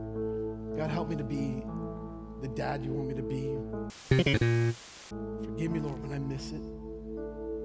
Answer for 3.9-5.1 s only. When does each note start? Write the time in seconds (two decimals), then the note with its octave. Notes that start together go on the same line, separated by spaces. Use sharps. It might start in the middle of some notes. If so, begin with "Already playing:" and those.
4.11 C3
4.19 F3
4.26 C#3
4.34 G#2
4.41 A#2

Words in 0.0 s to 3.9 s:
God, help me to be the dad you want me to be.